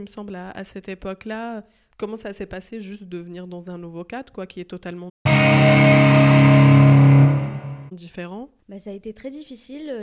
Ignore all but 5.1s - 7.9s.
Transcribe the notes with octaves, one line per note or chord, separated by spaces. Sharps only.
C#2 D#4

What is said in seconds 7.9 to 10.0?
différent? Bah, Ça a été très difficile.